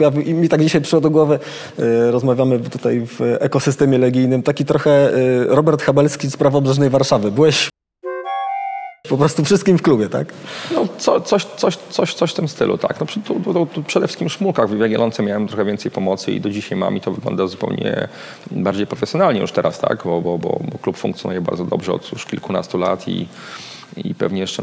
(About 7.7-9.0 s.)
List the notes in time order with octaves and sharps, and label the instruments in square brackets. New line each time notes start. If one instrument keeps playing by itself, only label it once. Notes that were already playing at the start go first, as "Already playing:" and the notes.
[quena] F#4 [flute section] C5
[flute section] C#5 F5 C#6 [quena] G5
[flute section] F5 F#5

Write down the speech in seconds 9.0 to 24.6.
po prostu wszystkim w klubie, tak? No, co, coś, coś, coś, coś w tym stylu, tak. No, tu, tu, tu przede wszystkim w Szmulkach w Jagiellonce miałem trochę więcej pomocy i do dzisiaj mam i to wygląda zupełnie bardziej profesjonalnie już teraz, tak, bo, bo, bo, bo klub funkcjonuje bardzo dobrze od już kilkunastu lat i, i pewnie jeszcze